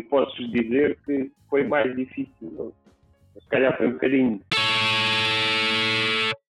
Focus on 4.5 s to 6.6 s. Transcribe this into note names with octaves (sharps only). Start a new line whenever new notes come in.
A4 C#5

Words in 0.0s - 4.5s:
posso dizer que foi mais difícil. Se calhar foi um bocadinho,